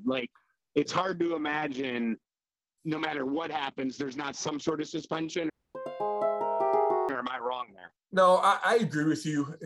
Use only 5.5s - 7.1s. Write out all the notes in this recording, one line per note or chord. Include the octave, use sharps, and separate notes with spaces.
C5
F5
G#3
E5
A#4
G4
G#4
F#4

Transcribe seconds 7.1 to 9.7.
Or am I wrong there? No, I, I agree with you.